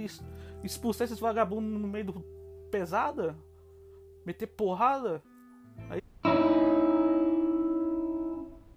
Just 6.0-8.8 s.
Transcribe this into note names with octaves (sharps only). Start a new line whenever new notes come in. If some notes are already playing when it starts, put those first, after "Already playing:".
C#4 D#4 E4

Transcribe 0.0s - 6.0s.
e expulsar esses vagabundos no meio do pesada? Meter porrada? É